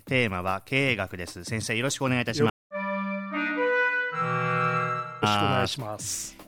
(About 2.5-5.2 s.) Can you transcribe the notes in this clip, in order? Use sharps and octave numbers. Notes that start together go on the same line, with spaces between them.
G3 D5
A#3 D4 D#4
B4
B2 D#3 E3 A#3 E6